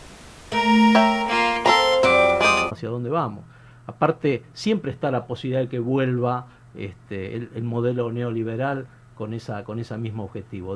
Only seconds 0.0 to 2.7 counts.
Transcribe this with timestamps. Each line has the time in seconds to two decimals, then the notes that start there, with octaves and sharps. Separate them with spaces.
0.52 A3 A#4 A#5
0.95 C#5 E5 G5
1.27 A#3 F4
1.66 C4 A4 A#4 F5 A#5 C6
2.03 F2 F#3 G3 C4 F#5 D6
2.41 G#3 C5 D5 D#6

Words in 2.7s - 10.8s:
hacia dónde vamos. Aparte, siempre está la posibilidad de que vuelva este, el modelo neoliberal con esa, con ese mismo objetivo.